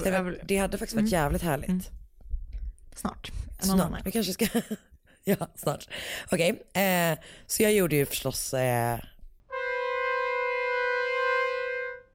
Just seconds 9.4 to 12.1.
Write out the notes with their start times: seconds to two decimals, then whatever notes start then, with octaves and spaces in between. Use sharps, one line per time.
9.52 B4 C5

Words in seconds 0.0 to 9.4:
Det, var, det hade faktiskt varit Mm. jävligt härligt. Snart. Snart. Vi kanske ska, ja snart. Okej, eh, så jag gjorde ju förstås eh,